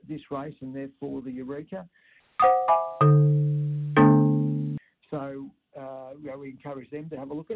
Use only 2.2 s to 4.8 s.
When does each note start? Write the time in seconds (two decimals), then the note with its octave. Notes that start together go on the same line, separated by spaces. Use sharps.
2.40 C5 F#5 D6 D#6
2.68 E5 G#5 B5 D6
3.01 D3 D#4 A4
3.97 D3 A3 B3 D4 A4